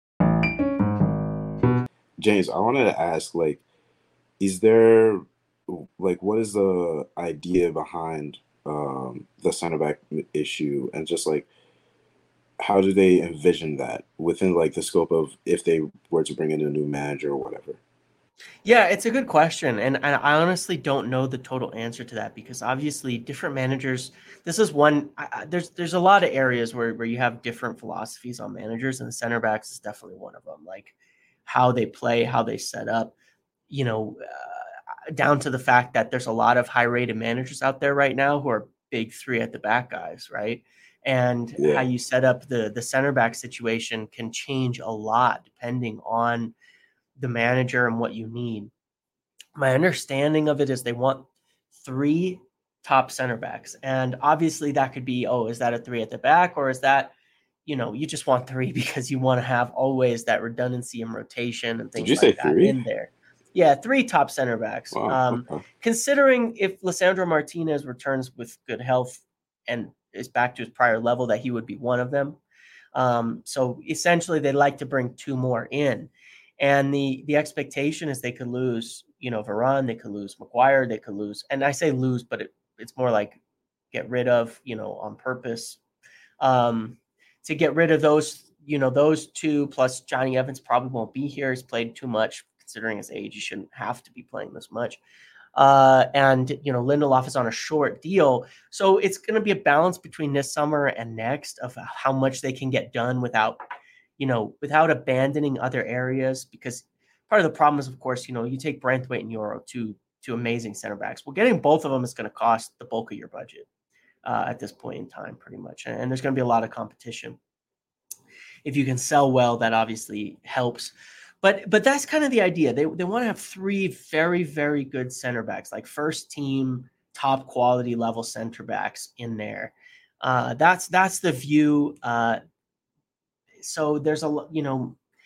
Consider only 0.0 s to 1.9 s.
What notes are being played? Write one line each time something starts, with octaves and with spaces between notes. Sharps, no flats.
A1
D7
C#4
G#2
G#1
B2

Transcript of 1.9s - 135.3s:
James, I wanted to ask like, is there like what is the idea behind um, the center back issue and just like how do they envision that within like the scope of if they were to bring in a new manager or whatever? Yeah, it's a good question, and I honestly don't know the total answer to that because obviously different managers. This is one. I, there's there's a lot of areas where where you have different philosophies on managers, and the center backs is definitely one of them. Like how they play, how they set up. You know, uh, down to the fact that there's a lot of high rated managers out there right now who are big three at the back guys, right? and yeah. how you set up the the center back situation can change a lot depending on the manager and what you need. My understanding of it is they want three top center backs, and obviously that could be oh, is that a three at the back or is that you know you just want three because you want to have always that redundancy and rotation and things Did you like say that three? in there. Yeah, three top center backs. Wow, um, okay. Considering if Lisandro Martinez returns with good health and is back to his prior level, that he would be one of them. Um, so essentially, they'd like to bring two more in, and the the expectation is they could lose, you know, Varane, they could lose Maguire, they could lose, and I say lose, but it, it's more like get rid of, you know, on purpose. Um, to get rid of those, you know, those two plus Jonny Evans probably won't be here. He's played too much considering his age. He shouldn't have to be playing this much. Uh, and you know Lindelof is on a short deal, so it's going to be a balance between this summer and next of how much they can get done without, you know, without abandoning other areas. Because part of the problem is, of course, you know, you take Branthwaite and Yoro, two two amazing center backs. Well, getting both of them is going to cost the bulk of your budget uh, at this point in time, pretty much, and, and there's going to be a lot of competition. If you can sell well, that obviously helps. But but that's kind of the idea. They they want to have three very very good center backs, like first team top quality level center backs in there. Uh, that's that's the view. Uh, so there's a you know,